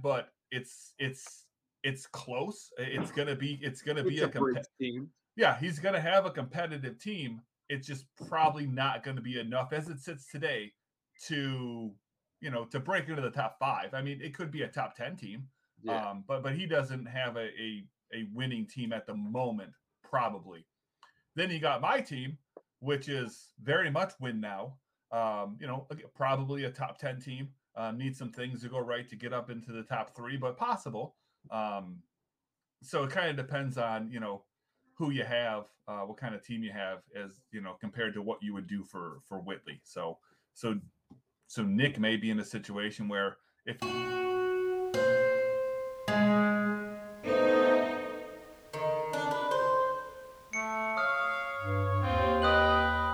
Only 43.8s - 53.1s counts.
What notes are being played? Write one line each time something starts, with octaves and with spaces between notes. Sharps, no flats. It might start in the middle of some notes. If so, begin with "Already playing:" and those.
F#4
C5
G#3
A3 B3 D#4 C5
D#3
D4
B4
C5
A3 C#7
C#5 F5 D#6 F6
G2
D#2 C4 F4
B4 D#5 G5 D#6 F#6 F#7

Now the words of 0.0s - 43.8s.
but it's it's it's close. It's gonna be it's gonna be a, a compe- bridge team. yeah. He's gonna have a competitive team. It's just probably not going to be enough as it sits today to you know to break into the top five. I mean, it could be a top ten team, Yeah. um, but but he doesn't have a, a a winning team at the moment, probably. Then you got my team, which is very much win now. Um, you know, probably a top ten team. Uh, need some things to go right to get up into the top three, but possible. Um, so it kind of depends on you know who you have, uh, what kind of team you have, as you know, compared to what you would do for for Whitley. So so so Nick may be in a situation where if